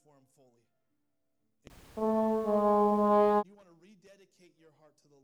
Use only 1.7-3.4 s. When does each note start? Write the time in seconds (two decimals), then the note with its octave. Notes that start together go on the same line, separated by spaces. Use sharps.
1.97 A3
2.45 G#3
2.92 G#3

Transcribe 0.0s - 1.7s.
for Him fully. And